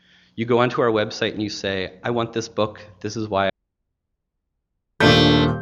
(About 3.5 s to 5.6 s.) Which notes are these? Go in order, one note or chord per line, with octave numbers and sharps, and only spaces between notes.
D#1 A#2 A3 D4 G6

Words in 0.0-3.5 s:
You go onto our website and you say, I want this book, this is why